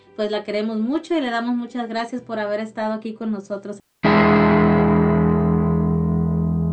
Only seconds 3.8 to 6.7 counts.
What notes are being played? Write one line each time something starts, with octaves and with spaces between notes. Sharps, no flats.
E2 G#3 D4 E4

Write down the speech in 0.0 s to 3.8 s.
pues la queremos mucho y le damos muchas gracias por haber estado aquí con nosotros,